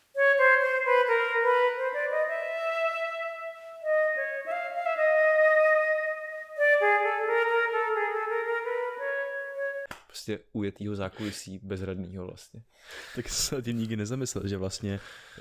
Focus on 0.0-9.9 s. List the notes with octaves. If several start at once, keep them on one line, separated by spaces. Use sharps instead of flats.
C#5
C5
C5
B4
A#4
B4
C5
D5
D#5
E5
D#5
C#5
E5
F5
F5
E5
D#5
D5
G#4
A4
A#4
A#4
A4
G#4
A4
A#4
A#4
B4
C#5
C#5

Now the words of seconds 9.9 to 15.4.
prostě ujetýho zákulisí bezradného vlastně. Tak se tím nikdy nezamyslel, že vlastně